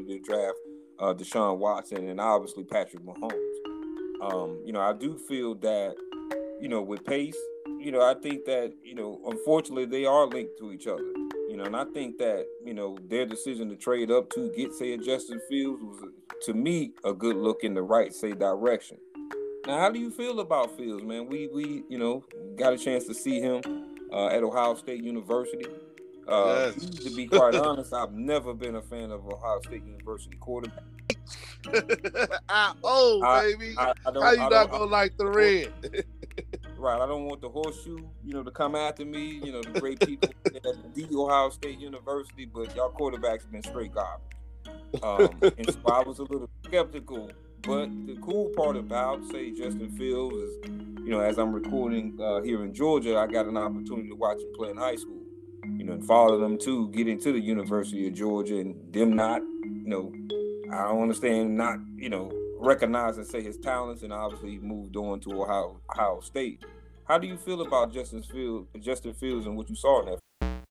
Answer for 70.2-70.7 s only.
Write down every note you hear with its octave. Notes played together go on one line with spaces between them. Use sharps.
B1